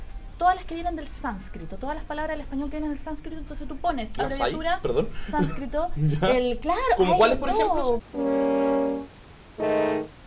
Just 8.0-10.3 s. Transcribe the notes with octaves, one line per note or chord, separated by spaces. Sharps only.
G3 A#3 C#4
G#2 D#3 G#3 A3 D#4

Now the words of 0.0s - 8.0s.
todas las que vienen del sánscrito, todas las palabras del español que vienen del sánscrito, entonces tú pones Las hay, abreviatura, perdón. sánscrito, el claro, ¿Como cuáles, por ejemplo?